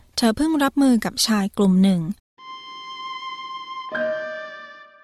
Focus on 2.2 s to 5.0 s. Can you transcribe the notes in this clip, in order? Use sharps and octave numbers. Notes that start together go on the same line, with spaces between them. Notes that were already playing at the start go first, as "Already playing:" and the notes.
C6
D5 D#5 G6